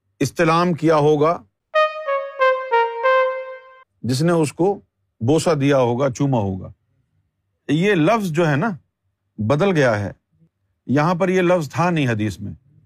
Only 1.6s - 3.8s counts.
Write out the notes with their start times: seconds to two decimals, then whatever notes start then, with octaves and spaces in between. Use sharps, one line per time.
1.75 D#5
2.07 C#5
2.40 C5
2.72 A#4
3.04 C5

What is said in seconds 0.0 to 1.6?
استعلام کیا ہوگا،